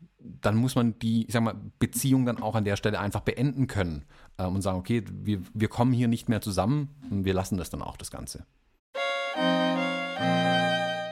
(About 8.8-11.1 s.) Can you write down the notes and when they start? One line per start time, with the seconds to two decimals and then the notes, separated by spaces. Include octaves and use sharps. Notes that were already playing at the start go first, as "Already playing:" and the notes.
8.95 C#5 F5
9.36 F3 C4 D#4 D#5 G5
9.77 C#5 F5
10.18 A#2 F3 C4 D#5 G5